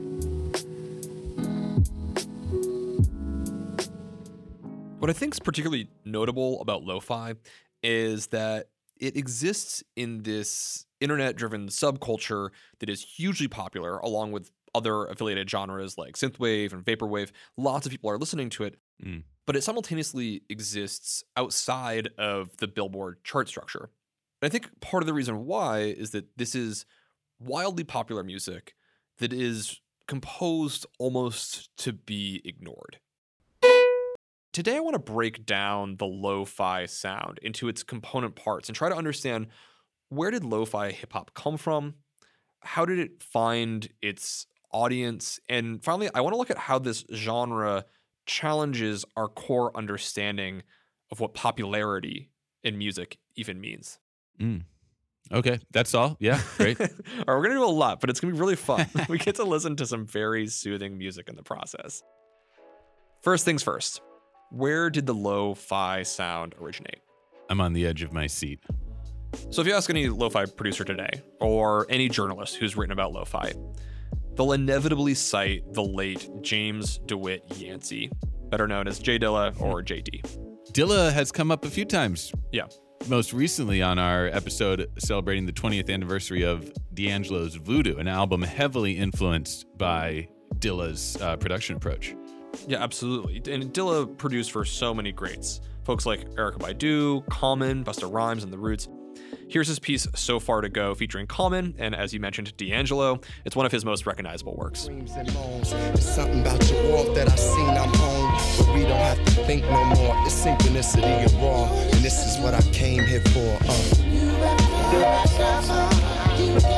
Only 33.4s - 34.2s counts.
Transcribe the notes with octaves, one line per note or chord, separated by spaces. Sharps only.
B4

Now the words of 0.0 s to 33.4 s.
What I think is particularly notable about lo-fi is that it exists in this internet-driven subculture that is hugely popular, along with other affiliated genres like synthwave and vaporwave. Lots of people are listening to it, Mm. but it simultaneously exists outside of the Billboard chart structure. And I think part of the reason why is that this is wildly popular music that is composed almost to be ignored.